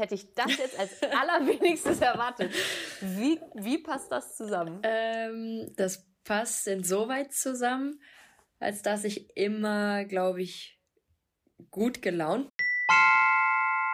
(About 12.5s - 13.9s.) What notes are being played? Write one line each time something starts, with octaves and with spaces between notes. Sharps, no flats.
B6
A5 C6 F6 C7 C#7 E7